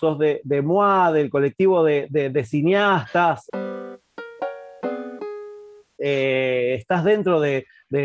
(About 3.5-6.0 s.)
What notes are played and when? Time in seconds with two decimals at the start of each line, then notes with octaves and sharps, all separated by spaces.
3.53 G3 B3 C5
4.18 A#4
4.42 A#4 C#5 F#5 G5
4.83 B3 C4 G#4 D5
5.21 G#4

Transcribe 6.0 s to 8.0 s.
eh, estás dentro de,